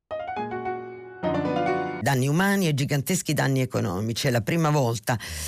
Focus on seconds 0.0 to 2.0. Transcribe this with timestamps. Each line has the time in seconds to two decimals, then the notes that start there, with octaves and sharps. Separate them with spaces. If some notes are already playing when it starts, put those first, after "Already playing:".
0.11 D#5
0.19 F5
0.28 F#5
0.36 A#2 G#3 G#4 G#5
0.51 F#4 F#5
0.65 F#4 F#5
1.23 F#2 D3 F3 D#4 D#5
1.34 D4 D5
1.45 B3 B4
1.56 F4 F5
1.66 F#4 F#5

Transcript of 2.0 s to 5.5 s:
Danni umani e giganteschi danni economici. È la prima volta